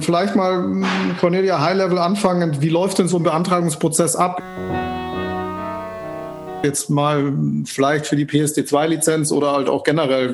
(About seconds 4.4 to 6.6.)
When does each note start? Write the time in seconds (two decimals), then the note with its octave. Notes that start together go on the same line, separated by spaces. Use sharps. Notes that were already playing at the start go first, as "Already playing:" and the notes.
Already playing: F#3
4.57 F#2
4.70 E2 F#4
5.13 F#2 D#4
5.56 A3
6.00 D#3
6.45 F#4